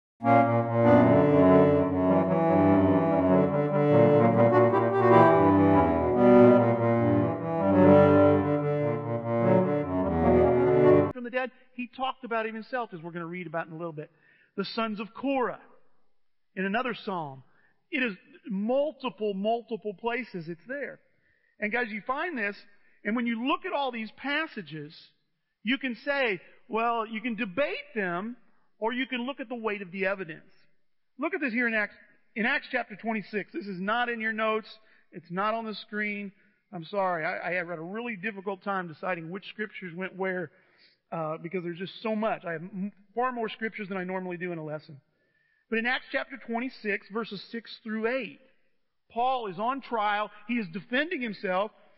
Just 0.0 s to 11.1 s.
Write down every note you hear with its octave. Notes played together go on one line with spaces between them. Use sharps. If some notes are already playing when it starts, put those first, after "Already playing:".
A#2 A#3 C#4
A#2
A#2
F#2 B3 D4
D3
F#2
D3
F#2
F#2
E3 G3
E3 F#3
G2 F#3
F#2 G3
E3
F#2 G3
D3 F#3
D3 G3
D3 G3
A#2 F#3
G3
A#2
F#3 A#3
A#2 G3 B3
A#2 D4 F#4
A#2 E4 G4
A#2 G4
F#4
E3 E4 G4
G2
E3
E2 C#4 E4
B2
B2 G3 B3
A#2
A#2
A#2
G2
E3
E3
G2 G3
F#3
D3
G3
G2
D3
D3
D3
A#2
A#2
A#2
D3 F#3
D3
F#2
E2 G3
B2 F#3 A#3
B3
B2 A#3 C#4
C#4
D3 B3 D4
G2 D4 F#4